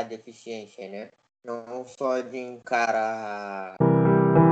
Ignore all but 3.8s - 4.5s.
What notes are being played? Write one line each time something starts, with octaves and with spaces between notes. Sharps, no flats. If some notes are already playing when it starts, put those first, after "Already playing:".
Already playing: C3 E3 G3 A#4
G3
E3